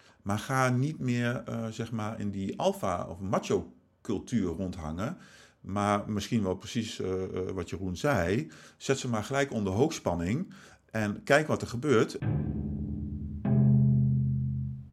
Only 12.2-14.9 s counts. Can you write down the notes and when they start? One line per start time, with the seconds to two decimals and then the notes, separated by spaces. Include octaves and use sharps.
12.22 E1 D2 G#2 D3
13.45 E1 C3 G#3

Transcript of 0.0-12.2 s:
maar ga niet meer eh, zeg maar in die alfa of macho cultuur rondhangen. Maar misschien wel precies eh, eh, wat Jeroen zei. Zet ze maar gelijk onder hoogspanning. En kijk wat er gebeurt.